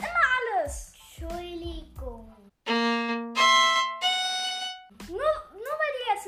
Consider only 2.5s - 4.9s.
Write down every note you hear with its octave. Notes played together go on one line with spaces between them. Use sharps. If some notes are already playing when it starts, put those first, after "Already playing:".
A#3
E5 C6
F#5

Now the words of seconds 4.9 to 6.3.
Nur, nur weil die jetzt